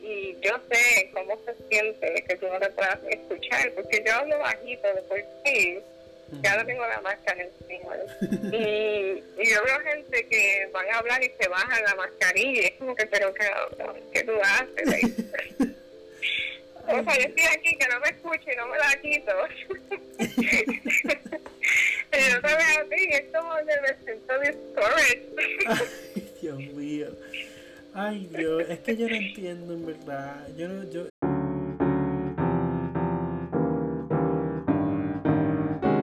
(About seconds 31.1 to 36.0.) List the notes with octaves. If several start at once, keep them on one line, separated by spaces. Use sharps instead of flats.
D2 C#3 F#3
D2 C#3 F#3
E2 C3 F3
E2 C3 F3
D#2 C#3 E3 G3 A#3
D#2 C#3 E3 G3 A#3
A1 G2 D#3
A1 G2 D#3
C3 D#3 G#3 C#4 F#4